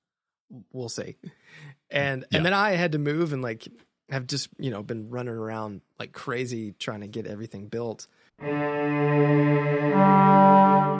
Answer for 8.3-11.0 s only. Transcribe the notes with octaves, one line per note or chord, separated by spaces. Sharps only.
D3
G3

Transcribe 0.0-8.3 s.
we'll see. And Yeah. and then I had to move and like have just you know been running around like crazy trying to get everything built.